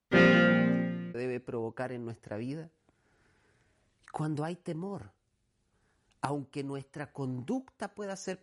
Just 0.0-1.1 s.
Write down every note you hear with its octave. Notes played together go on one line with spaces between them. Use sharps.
A#2 F3 G3 C4